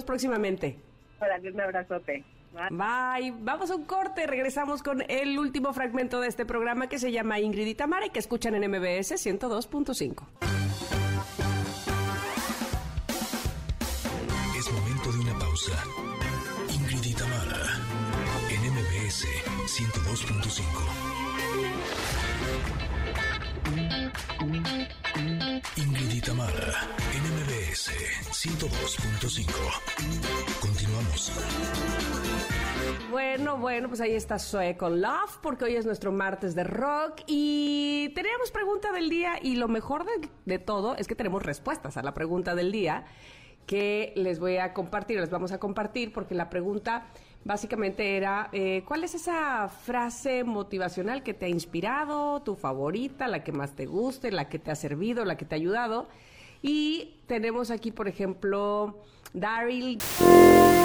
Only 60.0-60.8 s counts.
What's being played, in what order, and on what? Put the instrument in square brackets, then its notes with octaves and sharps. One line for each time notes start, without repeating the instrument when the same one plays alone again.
[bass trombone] F1 [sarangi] F4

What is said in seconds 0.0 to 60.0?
próximamente. Para un abrazote. Bye. Vamos a un corte. Regresamos con el último fragmento de este programa que se llama Ingrid y Tamara y que escuchan en MBS 102.5. 102.5. Ingrid y Tamara en MBS 102.5. Continuamos. Bueno, bueno, pues ahí está Zoe con Love, porque hoy es nuestro martes de rock y tenemos pregunta del día y lo mejor de, de todo es que tenemos respuestas a la pregunta del día que les voy a compartir, les vamos a compartir porque la pregunta básicamente era, eh, ¿cuál es esa frase motivacional que te ha inspirado, tu favorita, la que más te guste, la que te ha servido, la que te ha ayudado? Y tenemos aquí, por ejemplo, Daryl